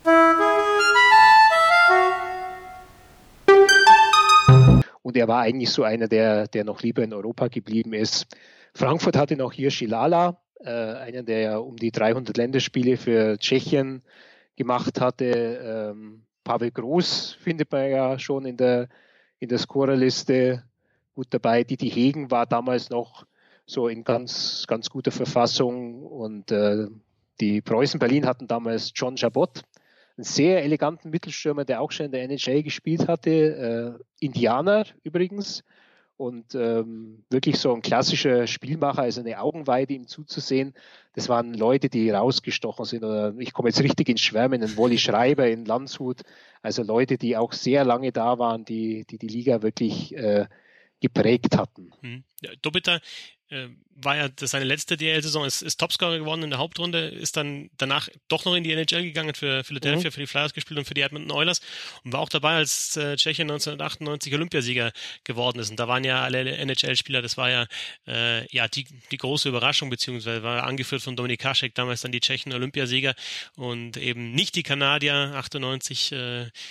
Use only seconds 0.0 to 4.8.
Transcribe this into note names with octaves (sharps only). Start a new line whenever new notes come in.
E4
G#4
G#4
F6
B5
A5
E5
F5
F#4
G4
G6
A5
D#6
D#6
C3
B1